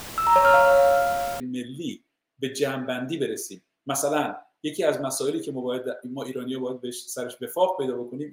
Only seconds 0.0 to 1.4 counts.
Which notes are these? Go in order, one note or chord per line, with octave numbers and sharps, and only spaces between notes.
E6
A#5
C#5
F6
F5